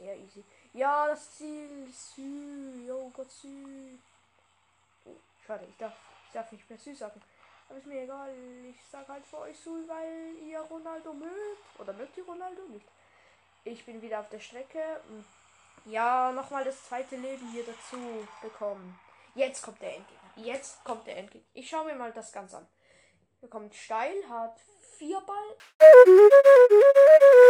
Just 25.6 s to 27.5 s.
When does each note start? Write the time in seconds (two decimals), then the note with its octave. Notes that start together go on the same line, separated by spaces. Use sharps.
25.81 D#5
25.93 B4
26.06 F#4
26.18 G#4
26.31 C#5
26.44 C#5
26.56 B4
26.70 G#4
26.82 C#5
26.95 C#5
27.07 D#5
27.21 C#5
27.33 B4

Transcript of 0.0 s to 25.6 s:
sehr easy. Ja, das Ziel. Sü. Oh Gott, Sü. Oh, schade, ich darf, ich darf nicht mehr Sü sagen. Aber ist mir egal. Ich sag halt für euch Sü, weil ihr Ronaldo mögt. Oder mögt ihr Ronaldo nicht? Ich bin wieder auf der Strecke. Ja, nochmal das zweite Leben hier dazu bekommen. Jetzt kommt der Endgegner. Jetzt kommt der Endgegner. Ich schaue mir mal das Ganze an. Er kommt steil, hat vier Ball,